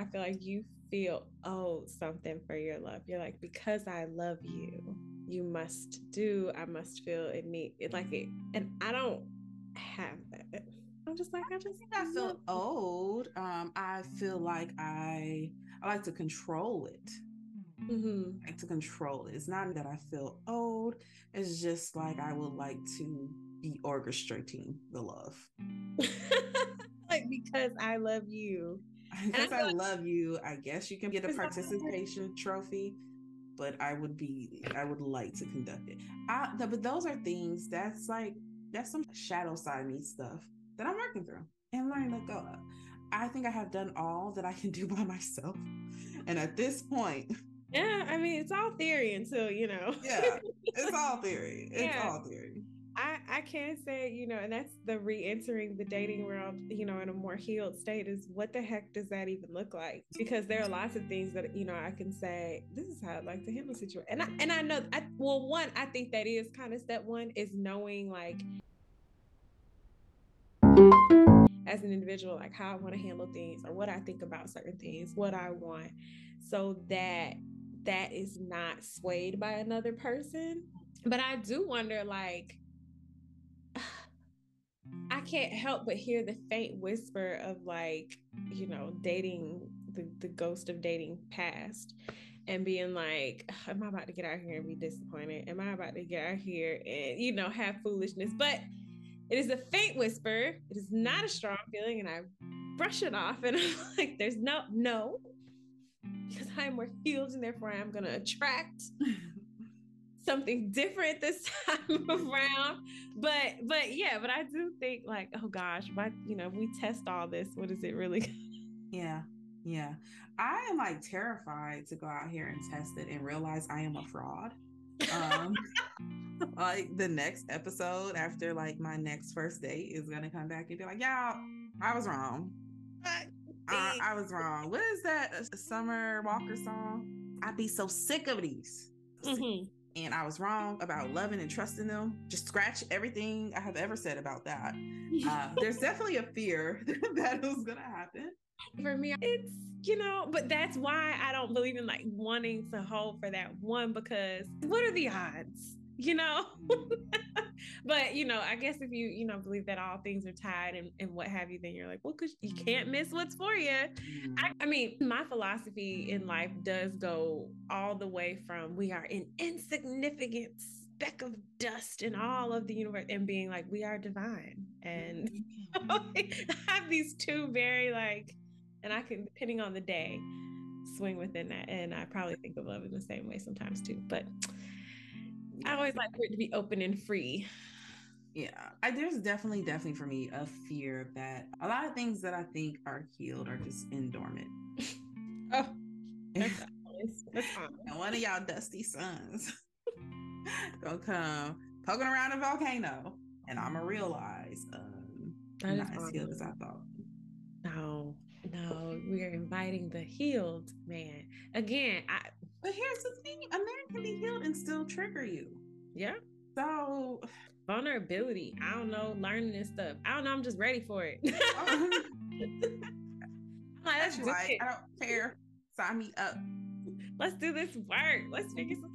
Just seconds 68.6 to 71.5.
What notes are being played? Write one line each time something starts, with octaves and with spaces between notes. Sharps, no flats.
C#2
G3
C6
E4
A1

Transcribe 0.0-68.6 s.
feel like you feel oh something for your love. You're like because I love you, you must do. I must feel it need it like it, and I don't have that. I'm just like I just I feel old. Um, I feel like I I like to control it. Mm-hmm. I like to control it. It's not that I feel old. It's just like I would like to be orchestrating the love. like because I love you. Because I, I love you, I guess you can get a participation trophy but I would be I would like to conduct it. I, but those are things that's like that's some shadow side me stuff that I'm working through and learning to go of. I think I have done all that I can do by myself, and at this point. Yeah, I mean it's all theory until you know. yeah, it's all theory. It's yeah. all theory. I, I can say, you know, and that's the re-entering the dating world, you know, in a more healed state is what the heck does that even look like? Because there are lots of things that, you know, I can say, this is how I'd like to handle situation. And I and I know I well, one, I think that is kind of step one is knowing like